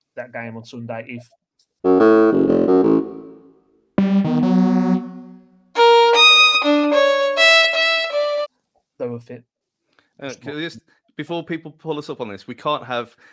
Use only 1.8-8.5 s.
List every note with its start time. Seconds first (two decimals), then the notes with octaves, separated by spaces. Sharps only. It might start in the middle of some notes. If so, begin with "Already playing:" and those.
1.84 F#2
2.00 A2
2.32 F#1
2.47 F1
2.67 F#2
2.83 A1
3.98 G3
4.24 D#3 B3
4.43 F#3
5.76 A#4
6.16 D#6
6.64 D4
6.94 C#5
7.38 E5
7.75 E5
8.12 D5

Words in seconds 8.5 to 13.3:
they were fit. Uh, just before people pull us up on this, we can't have